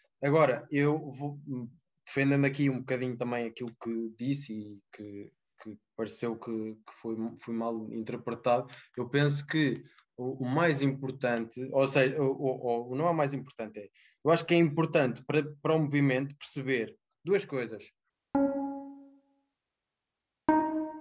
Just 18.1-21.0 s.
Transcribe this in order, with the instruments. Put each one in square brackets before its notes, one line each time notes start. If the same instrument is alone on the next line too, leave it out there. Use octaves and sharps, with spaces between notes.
[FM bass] C#4
D#4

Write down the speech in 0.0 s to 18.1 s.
Agora, eu vou defendendo aqui um bocadinho também aquilo que disse e que pareceu que, que foi, foi mal interpretado. Eu penso que o, o mais importante, ou seja, o, o, não é o mais importante, é, eu acho que é importante para, para o movimento perceber duas coisas,